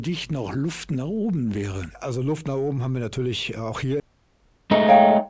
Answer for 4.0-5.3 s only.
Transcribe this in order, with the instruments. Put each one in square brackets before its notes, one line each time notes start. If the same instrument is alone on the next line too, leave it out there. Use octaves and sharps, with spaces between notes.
[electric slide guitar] G#3 A3 D#4
[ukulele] C#5 F5 G5